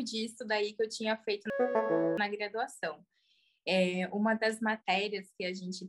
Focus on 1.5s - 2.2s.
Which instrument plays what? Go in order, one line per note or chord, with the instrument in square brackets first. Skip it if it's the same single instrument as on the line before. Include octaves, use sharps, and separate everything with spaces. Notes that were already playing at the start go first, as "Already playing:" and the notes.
Already playing: [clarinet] C#5
[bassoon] B3
A3
E3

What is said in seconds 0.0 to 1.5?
disso daí que eu tinha feito